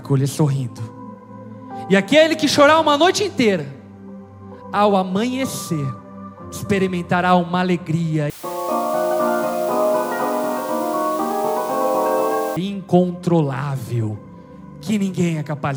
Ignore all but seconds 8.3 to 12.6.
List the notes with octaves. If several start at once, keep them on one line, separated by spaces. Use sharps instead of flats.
F3 C#5
A#3 D4 F4 D#5
F3 F#5
F#5
A#3 D4 F4
F5
F3 D#5
G#3 B3 D4 B4
F3 B4
A#4
G#3 B3 D4 B4
F#3 A#4
C5
A#3 D#4 B4
F4
F#3 F#4
A#3 D#4 G4
G#4
F#3 A4
B4
A3 C4 C5
B4
F#3
C5
A3 C4
C5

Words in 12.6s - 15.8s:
incontrolável que ninguém é capaz